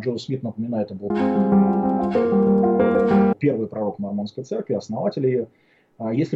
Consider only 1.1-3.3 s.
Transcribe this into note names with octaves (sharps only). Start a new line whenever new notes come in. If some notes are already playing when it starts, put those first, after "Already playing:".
Already playing: G#3 F4
C4
G3
G3
F4
C4
F4
A#3
G3
G3
F4
A#3
A#3
G3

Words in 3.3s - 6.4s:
первый пророк Мормонской церкви, основатель ее, если